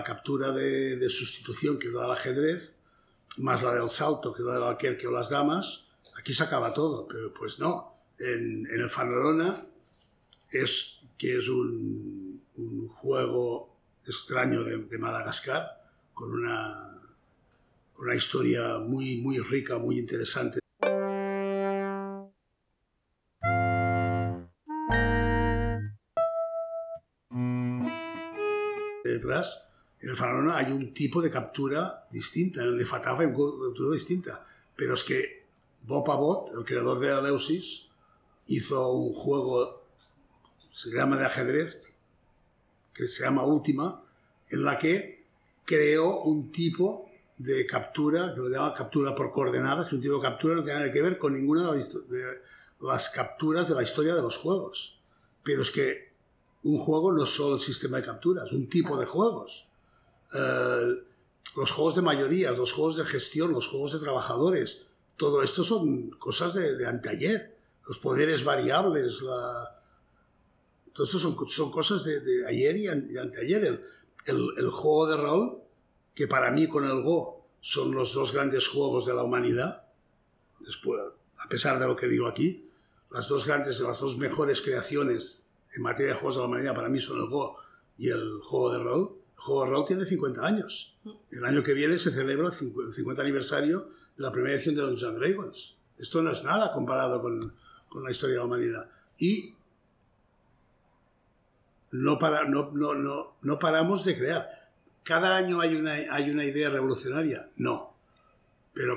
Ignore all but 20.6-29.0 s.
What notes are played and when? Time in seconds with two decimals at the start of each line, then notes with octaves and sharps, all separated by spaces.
20.83 G3 C5 D5
23.44 F2 G#2 F5
24.69 D#4
24.90 F1 G#2 A#3 G6 A#6
26.17 E5
27.33 B2
27.84 E4
28.34 G#4